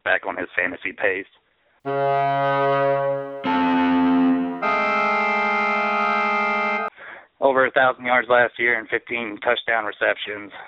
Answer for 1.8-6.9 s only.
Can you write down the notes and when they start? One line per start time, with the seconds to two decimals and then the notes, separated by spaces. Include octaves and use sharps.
1.86 C#3
3.45 C4 A4
4.62 G#3 A3 F5 G5 D#6 E6